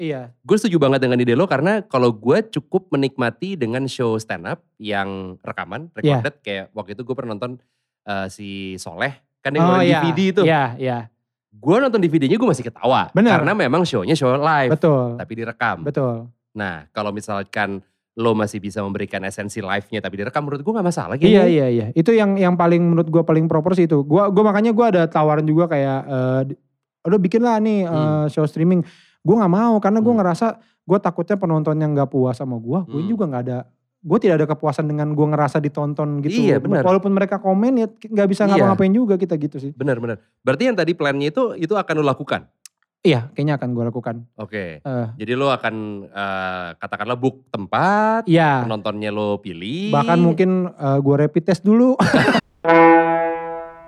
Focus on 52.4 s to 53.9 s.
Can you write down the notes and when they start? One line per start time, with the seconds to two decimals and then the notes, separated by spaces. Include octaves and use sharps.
52.65 E3